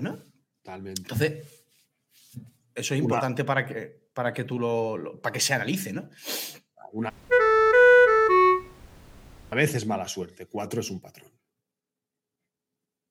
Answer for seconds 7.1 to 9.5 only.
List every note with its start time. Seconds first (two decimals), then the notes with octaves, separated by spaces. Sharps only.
7.31 B4
7.39 A4
7.73 B4
8.06 A4
8.29 F#4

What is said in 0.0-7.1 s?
¿no? Totalmente. Entonces, eso es importante para que, para que tú lo, para que se analice, ¿no? Una